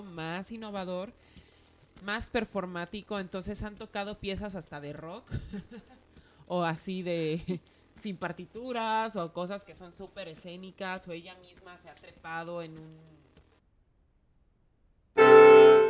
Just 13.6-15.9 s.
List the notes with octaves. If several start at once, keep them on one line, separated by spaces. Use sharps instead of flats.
G2 C3 A4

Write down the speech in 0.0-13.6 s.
más innovador, más performático, entonces han tocado piezas hasta de rock o así de sin partituras o cosas que son súper escénicas o ella misma se ha trepado en un